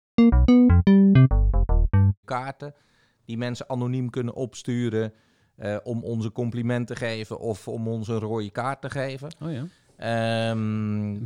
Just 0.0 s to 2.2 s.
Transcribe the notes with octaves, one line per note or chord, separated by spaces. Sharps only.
A#3
B1
B3
F2
G3
C3
G1
F1
D#1
G2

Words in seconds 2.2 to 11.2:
kaarten. Die mensen anoniem kunnen opsturen eh, om onze compliment te geven of om ons een rode kaart te geven. Oh ja. Ehm,